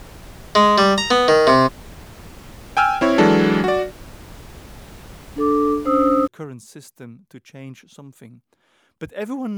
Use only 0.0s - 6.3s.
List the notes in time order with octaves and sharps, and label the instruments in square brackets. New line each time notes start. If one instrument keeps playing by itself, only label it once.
[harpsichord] G#3
G3
A#5
B3
D#3
C3
[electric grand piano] G5 G#5 E6 F6
C4 E4 C#5
E3 F#3 G#3 D4 A4
F#4 D5
[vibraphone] D4 A4 D6
C#4 D4 C5 D#6 E6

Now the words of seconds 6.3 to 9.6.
current system to change something. But everyone